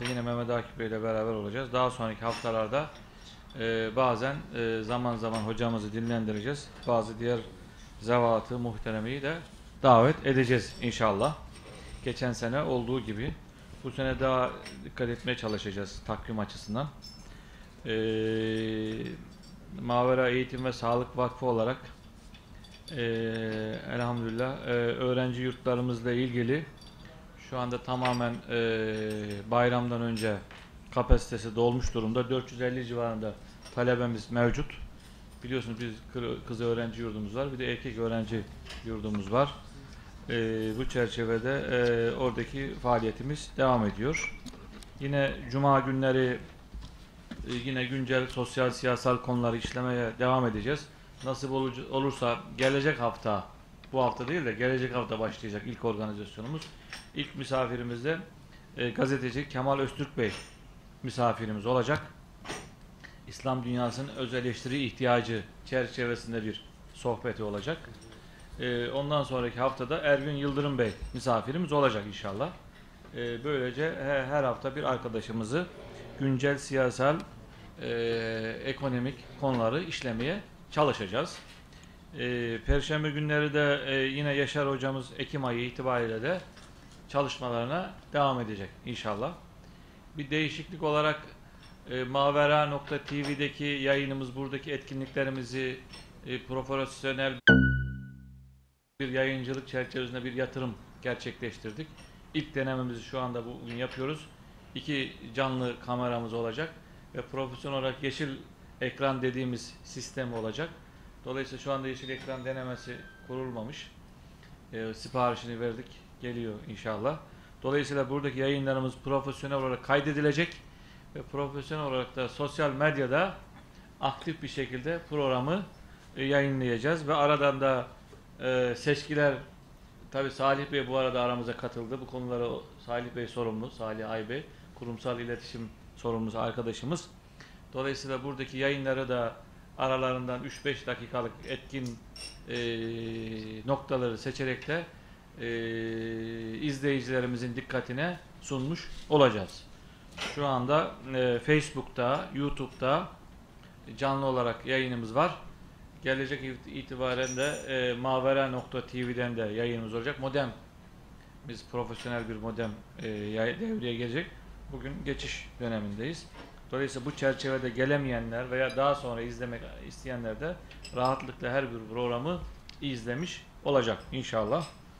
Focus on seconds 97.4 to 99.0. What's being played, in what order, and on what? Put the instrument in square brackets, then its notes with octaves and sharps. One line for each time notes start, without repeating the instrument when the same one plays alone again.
[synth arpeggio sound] C2 F#6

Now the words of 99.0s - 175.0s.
bir yayıncılık çerçevesinde bir yatırım gerçekleştirdik. İlk denememizi şu anda bugün yapıyoruz. İki canlı kameramız olacak ve profesyonel olarak yeşil ekran dediğimiz sistem olacak. Dolayısıyla şu anda yeşil ekran denemesi kurulmamış. E, siparişini verdik. Geliyor inşallah. Dolayısıyla buradaki yayınlarımız profesyonel olarak kaydedilecek ve profesyonel olarak da sosyal medyada aktif bir şekilde programı yayınlayacağız ve aradan da e, seçkiler tabi Salih Bey bu arada aramıza katıldı. Bu konuları Salih Bey sorumlu. Salih Aybey kurumsal iletişim sorumlusu arkadaşımız. Dolayısıyla buradaki yayınları da aralarından 3-5 dakikalık etkin e, noktaları seçerek de e, izleyicilerimizin dikkatine sunmuş olacağız. Şu anda e, Facebook'ta, YouTube'da canlı olarak yayınımız var. Gelecek it- itibaren de e, mavera.tv'den de yayınımız olacak. Modem, biz profesyonel bir modem e, devreye gelecek. Bugün geçiş dönemindeyiz. Dolayısıyla bu çerçevede gelemeyenler veya daha sonra izlemek isteyenler de rahatlıkla her bir programı izlemiş olacak inşallah.